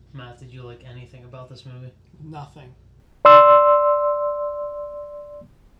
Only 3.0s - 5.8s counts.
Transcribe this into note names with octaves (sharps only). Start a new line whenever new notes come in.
D5 C6 E6